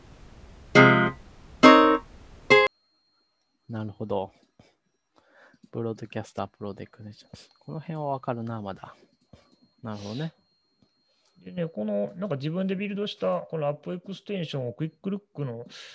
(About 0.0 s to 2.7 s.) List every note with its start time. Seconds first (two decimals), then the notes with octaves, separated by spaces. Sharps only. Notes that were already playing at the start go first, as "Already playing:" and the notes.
0.75 C3 F3 G#3
1.63 C4 D#4 A#4 C#5
2.50 G#4 C5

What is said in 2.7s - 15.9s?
なるほど。ブロードキャストアップロードエクステンション。この辺はわかるな、まだ。なるほどね。でね、この、なんか自分でビルドした、このアップエクステンションをクイックルックの